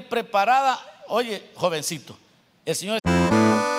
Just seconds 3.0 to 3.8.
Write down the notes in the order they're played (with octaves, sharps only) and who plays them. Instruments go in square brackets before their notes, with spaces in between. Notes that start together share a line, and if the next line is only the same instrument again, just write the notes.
[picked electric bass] F2 [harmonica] C4 E4
[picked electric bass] A2 [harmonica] B3 D4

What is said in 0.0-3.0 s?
preparada, oye, jovencito, el Señor